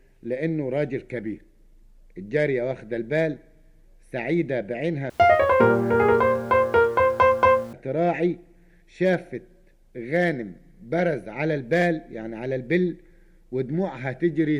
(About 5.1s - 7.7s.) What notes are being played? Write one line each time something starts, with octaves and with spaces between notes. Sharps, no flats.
F5
D#5
C#5
C5
A#2 G3 A#4
A#4
G#4
A#4
C5
C5
A#4
C5
C5
C5